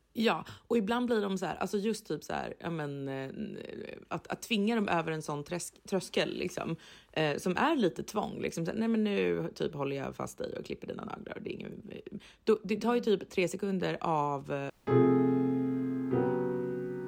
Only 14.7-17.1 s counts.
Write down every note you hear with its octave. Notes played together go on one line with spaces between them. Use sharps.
C3 F3 A3 G#4
C#3 F#3 B3 G4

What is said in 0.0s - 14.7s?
Ja, och ibland blir de så här, alltså just typ så här, ja men, eh, att, att tvinga dem över en sån träsk, tröskel liksom, eh, som är lite tvång. Liksom, så nej men nu typ håller jag fast dig och klipper dina naglar. Det, är ingen, då, det tar ju typ tre sekunder av